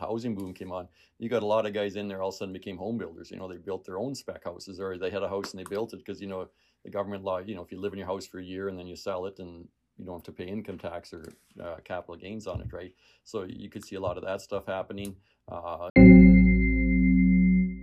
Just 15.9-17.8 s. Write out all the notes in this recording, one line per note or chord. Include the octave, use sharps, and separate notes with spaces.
A1 F#3 C4 C7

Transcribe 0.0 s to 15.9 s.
housing boom came on, you got a lot of guys in there all of a sudden became home builders. You know, they built their own spec houses, or they had a house and they built it because you know the government law. You know, if you live in your house for a year and then you sell it, and you don't have to pay income tax or uh, capital gains on it, right? So you could see a lot of that stuff happening. Uh,